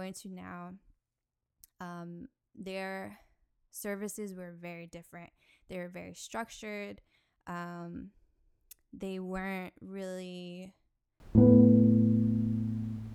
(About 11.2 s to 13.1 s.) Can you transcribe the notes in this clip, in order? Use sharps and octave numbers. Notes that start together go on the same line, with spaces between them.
A2 B3